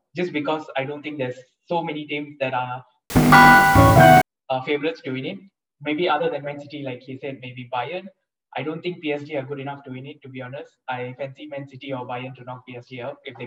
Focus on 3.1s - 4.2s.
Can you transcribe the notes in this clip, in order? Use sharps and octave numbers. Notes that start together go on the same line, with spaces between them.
G1 D#3 B3
G5 B5 D6 F6 F#6 B6
A1 D2 C#5 C#6
C3 D#3 B3 E5 F#5 G6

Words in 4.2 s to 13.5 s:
uh, favorites to win it. Maybe other than Man City, like he said, maybe Bayern. I don't think PSG are good enough to win it. To be honest, I fancy Man City or Bayern to knock PSG out if they